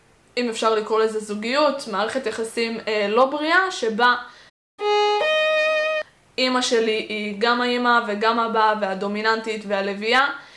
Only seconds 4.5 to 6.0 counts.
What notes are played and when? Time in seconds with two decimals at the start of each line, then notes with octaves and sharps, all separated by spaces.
4.81 G#4
5.24 D#5